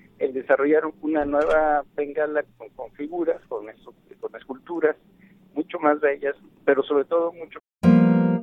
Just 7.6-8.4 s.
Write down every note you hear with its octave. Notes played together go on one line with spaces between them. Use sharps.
F3 G3 A#3 B3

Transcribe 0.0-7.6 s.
el desarrollar una nueva bengala con, figuras, con, con esculturas mucho más bellas, pero sobre todo mucho